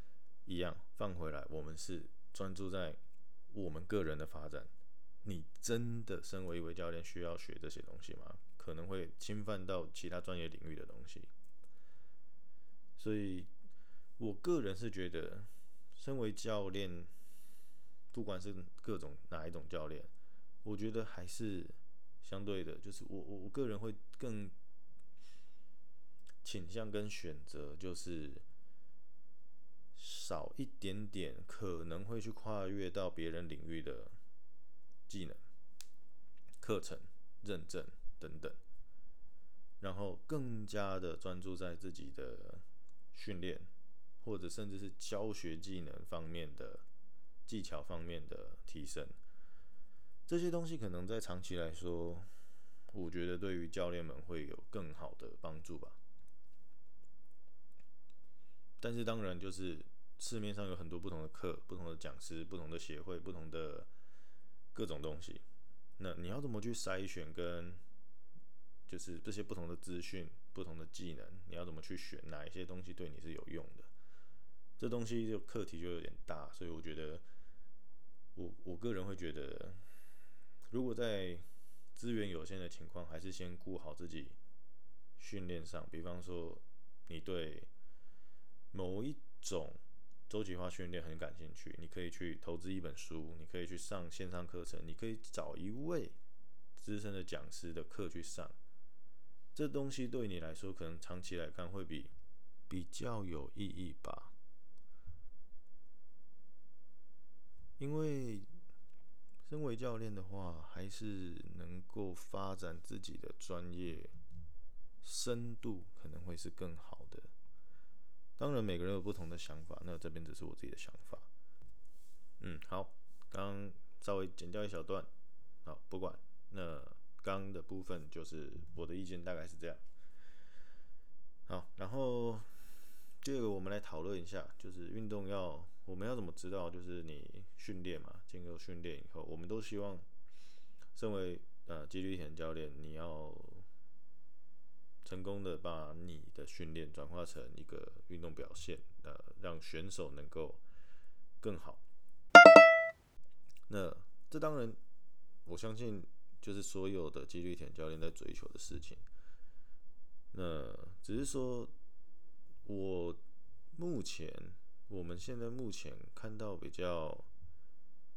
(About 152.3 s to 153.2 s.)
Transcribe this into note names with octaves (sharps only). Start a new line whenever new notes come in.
F5
E5
E5